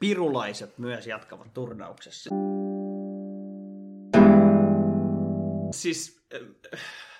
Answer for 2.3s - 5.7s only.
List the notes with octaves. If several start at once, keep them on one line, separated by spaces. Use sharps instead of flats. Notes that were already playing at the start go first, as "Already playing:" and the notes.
Already playing: G3 D4 F4
G2 E3 G#3 B3 D4